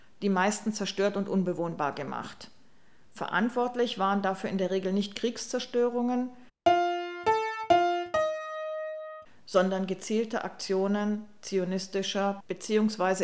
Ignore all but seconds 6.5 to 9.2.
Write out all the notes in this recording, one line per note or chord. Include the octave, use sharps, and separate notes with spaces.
F4
A4
F4
D#5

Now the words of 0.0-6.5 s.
die meisten zerstört und unbewohnbar gemacht. Verantwortlich waren dafür in der Regel nicht Kriegszerstörungen,